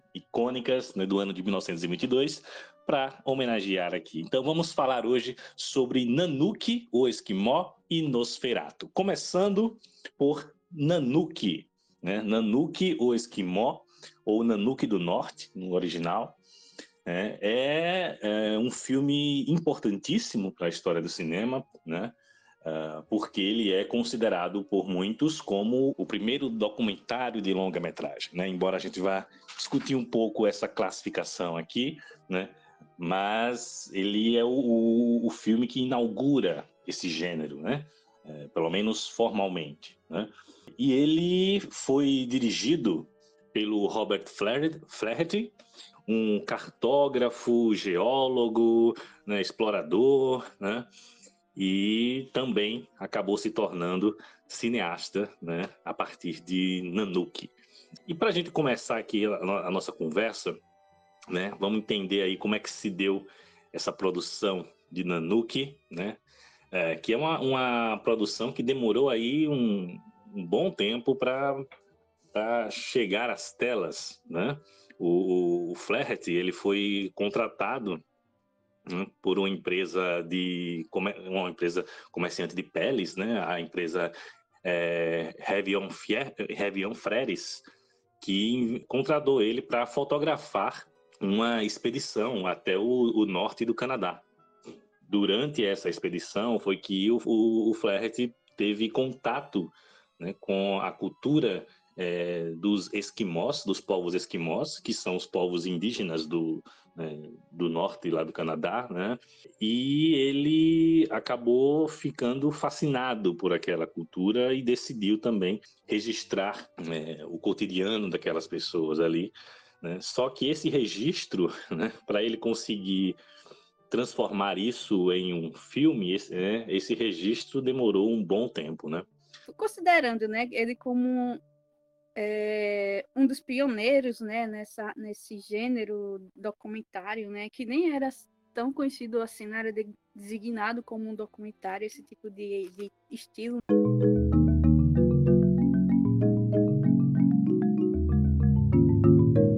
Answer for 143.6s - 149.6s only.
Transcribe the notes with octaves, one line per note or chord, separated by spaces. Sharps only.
G#3 D#4 G#4 B4
B2
G#3 D#4 G#4 B4
D#2
D#3 A#3 D#4
D#2
D#3 A#3 D#4
C#3
F#3 A#3 F4 B4
C#3
F#3 A#3 F4 B4
F#3
A#3 C#4
F#3
A#3 C#4
A#2
G#3 D#4 G#4 D#5
A#2
G#3 D#4 G#4 D#5
C#3
F#3 A#3 C#4
C#3
F#3 A#3 C#4
G#3
D#4 F#4
G#3
D#4 F#4
D#2
C#3 G#3
D#2
C#3 G#3
G#2
D#3 A#3 C#4 F4
G#2
D#3 A#3 C#4 F4
A#2
G#3 D#4 A#4 C#5